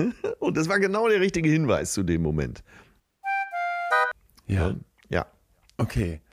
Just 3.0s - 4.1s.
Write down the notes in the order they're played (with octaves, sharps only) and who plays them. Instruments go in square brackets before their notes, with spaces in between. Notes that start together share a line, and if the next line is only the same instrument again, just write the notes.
[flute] G5
F5
[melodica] B4 D#5 G5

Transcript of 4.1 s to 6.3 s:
Ja. Ja. Okay.